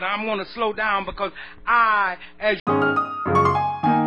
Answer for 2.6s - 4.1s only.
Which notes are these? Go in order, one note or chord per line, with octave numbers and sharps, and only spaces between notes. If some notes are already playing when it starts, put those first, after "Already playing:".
G#2 D#3 G#3 C#4 D#6
F6
D#6
F#2 C#3 F3 G#3
C#6
C6
G#5
D#3 A#3 D#4 G#5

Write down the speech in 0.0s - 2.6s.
I'm going to slow down because I, as